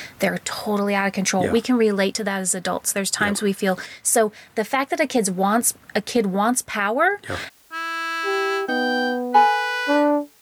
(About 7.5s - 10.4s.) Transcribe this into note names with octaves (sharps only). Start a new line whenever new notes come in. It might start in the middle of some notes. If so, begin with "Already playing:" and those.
E4
G4
B3 D#4 G5
A4 B4 G#5 B5
D4